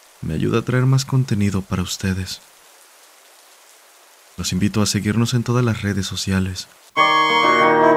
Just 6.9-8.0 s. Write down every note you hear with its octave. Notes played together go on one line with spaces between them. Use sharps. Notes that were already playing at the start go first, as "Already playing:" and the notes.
D#3 C#5 D5 C6 C#6
A#3
A#2 D#4 F#4
D#3 D#4
E4